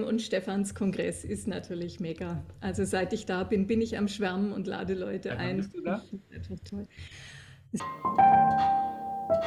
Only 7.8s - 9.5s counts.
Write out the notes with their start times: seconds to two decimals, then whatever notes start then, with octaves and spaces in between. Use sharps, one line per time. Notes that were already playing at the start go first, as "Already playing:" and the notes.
Already playing: C6
8.05 C6
8.18 G5
8.32 G5
9.30 E5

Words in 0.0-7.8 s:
und Stefans Kongress ist natürlich mega. Also seit ich da bin, bin ich am Schwärmen und lade Leute ja, ein. Bist du da? Das